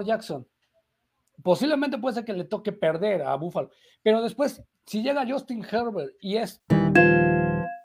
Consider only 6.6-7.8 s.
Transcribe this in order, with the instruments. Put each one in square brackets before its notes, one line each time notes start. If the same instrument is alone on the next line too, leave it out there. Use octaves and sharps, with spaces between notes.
[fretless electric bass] D#1 D#3 G3 [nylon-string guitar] E3
[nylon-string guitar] F3 B3 F4 [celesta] F5 G#6 E7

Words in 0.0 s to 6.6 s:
Jackson. Posiblemente puede ser que le toque perder a Buffalo. Pero después, si llega Justin Herbert y es